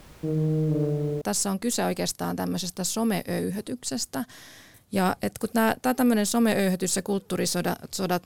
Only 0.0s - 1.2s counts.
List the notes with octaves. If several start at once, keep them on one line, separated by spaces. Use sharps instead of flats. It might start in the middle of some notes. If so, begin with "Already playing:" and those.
D#3
D3